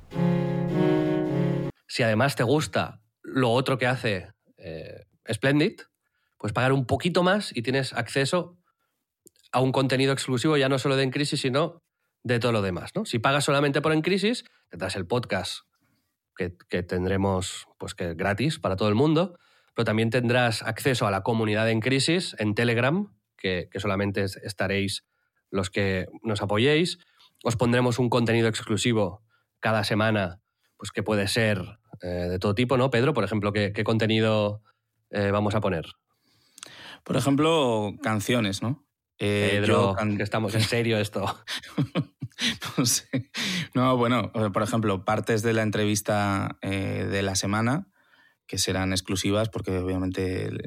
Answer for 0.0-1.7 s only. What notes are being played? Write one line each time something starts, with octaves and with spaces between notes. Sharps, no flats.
C#3 F3
D#3 F#3
C#3 F3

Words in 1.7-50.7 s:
si además te gusta lo otro que hace eh, Splendid, pues pagar un poquito más y tienes acceso a un contenido exclusivo ya no solo de En Crisis, sino de todo lo demás. ¿no? Si pagas solamente por En Crisis, tendrás el podcast que, que tendremos pues que gratis para todo el mundo, pero también tendrás acceso a la comunidad en crisis en Telegram, que, solamente estaréis los que nos apoyéis. Os pondremos un contenido exclusivo cada semana, pues que puede ser eh, de todo tipo, ¿no? Pedro, por ejemplo, ¿qué, contenido eh, vamos a poner? Por ejemplo, canciones, ¿no? Eh, Pedro, que estamos en serio esto. no sé. No, bueno, por ejemplo, partes de la entrevista de la semana que serán exclusivas porque obviamente